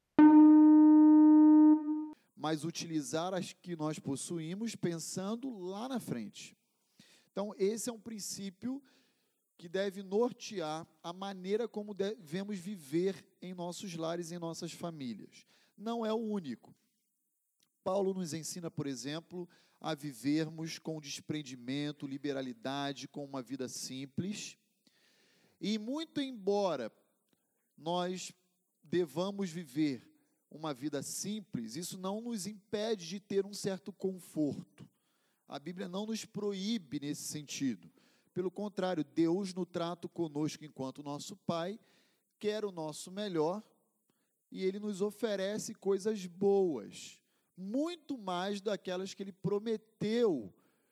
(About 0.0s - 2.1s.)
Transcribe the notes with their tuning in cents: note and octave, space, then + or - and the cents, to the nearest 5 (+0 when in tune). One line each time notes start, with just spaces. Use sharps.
D#4 -30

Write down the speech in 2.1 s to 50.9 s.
mas utilizar as que nós possuímos pensando lá na frente. Então, esse é um princípio que deve nortear a maneira como devemos viver em nossos lares em nossas famílias. Não é o único. Paulo nos ensina, por exemplo, a vivermos com desprendimento, liberalidade, com uma vida simples. E muito embora nós devamos viver uma vida simples, isso não nos impede de ter um certo conforto. A Bíblia não nos proíbe nesse sentido. Pelo contrário, Deus, no trato conosco enquanto nosso Pai, quer o nosso melhor e Ele nos oferece coisas boas, muito mais daquelas que Ele prometeu